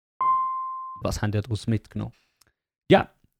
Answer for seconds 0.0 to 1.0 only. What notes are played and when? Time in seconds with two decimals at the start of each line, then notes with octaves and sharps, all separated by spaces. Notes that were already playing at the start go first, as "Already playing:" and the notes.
0.21 C6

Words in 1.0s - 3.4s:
Was habt ihr daraus mitgenommen? Ja,